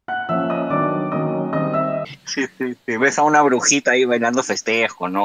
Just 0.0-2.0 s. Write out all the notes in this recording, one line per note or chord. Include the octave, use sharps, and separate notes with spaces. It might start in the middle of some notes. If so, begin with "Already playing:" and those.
F#5 F#6
F3 A#3 C#4 E5 E6
D#5 D#6
D#3 F#3 B3 D4 D5 D6
D#3 F#3 A#3 C#4 D#5 D#6
D#3 G3 C4 D#5 D#6
E5 E6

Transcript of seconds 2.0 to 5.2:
sí, sí, sí. Ves a una brujita ahí bailando festejo, ¿no?